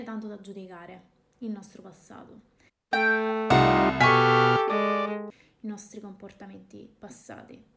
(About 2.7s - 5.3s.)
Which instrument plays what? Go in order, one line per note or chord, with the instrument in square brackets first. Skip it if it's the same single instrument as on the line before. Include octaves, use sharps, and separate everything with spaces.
[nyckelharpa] A3 [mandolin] G5
[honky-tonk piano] C2 [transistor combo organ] G3 D#4 F4 [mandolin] F#5
[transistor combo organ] B2 F6 [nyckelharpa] G4 A4 [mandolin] G#5 C#6 [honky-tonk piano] B6
[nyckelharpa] G#3 [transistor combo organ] D5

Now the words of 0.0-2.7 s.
tanto da giudicare il nostro passato,